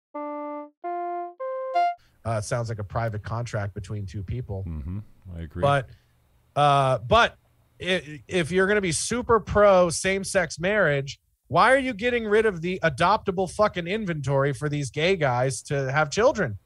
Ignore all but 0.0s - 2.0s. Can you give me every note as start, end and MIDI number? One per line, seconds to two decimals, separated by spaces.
0.15 0.62 62
0.84 1.28 65
1.40 1.76 72
1.75 1.89 77